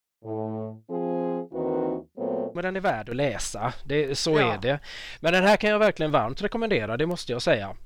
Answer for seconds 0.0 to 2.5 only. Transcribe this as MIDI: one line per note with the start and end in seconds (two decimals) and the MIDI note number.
0.24 0.72 45
0.90 1.40 53
0.90 1.40 60
0.90 1.40 68
1.52 1.96 39
1.52 1.96 51
1.52 1.96 52
1.52 1.96 60
1.52 1.96 66
1.52 1.96 71
2.17 2.46 46
2.17 2.46 54
2.17 2.46 57
2.17 2.46 59
2.17 2.46 60
2.17 2.46 73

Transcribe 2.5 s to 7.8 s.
men den är värd att läsa. Det, så ja. är det. Men den här kan jag verkligen varmt rekommendera, det måste jag säga.